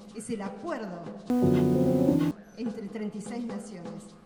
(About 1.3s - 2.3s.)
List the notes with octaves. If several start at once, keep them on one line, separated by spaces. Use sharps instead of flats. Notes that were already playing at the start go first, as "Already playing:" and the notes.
Already playing: B3
F#2 D3 F3
C4
C4
C#4
E3 D4